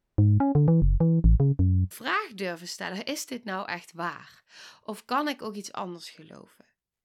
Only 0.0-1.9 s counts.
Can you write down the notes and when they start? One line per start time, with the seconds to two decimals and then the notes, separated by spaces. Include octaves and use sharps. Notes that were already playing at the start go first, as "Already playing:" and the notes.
0.18 G#2
0.40 C#4
0.55 D3
0.68 E3
0.82 F#1
1.00 E3
1.24 A1
1.40 C#3
1.59 F#2